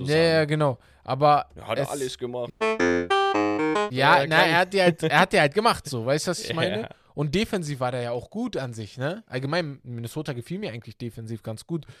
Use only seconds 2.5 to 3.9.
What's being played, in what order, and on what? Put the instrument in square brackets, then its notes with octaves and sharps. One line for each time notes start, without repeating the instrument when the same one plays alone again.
[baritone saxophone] A3
F2
G4
G#2
D#3
G#3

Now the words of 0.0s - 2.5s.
Ja, ja, genau. Aber. Er hat es, alles gemacht.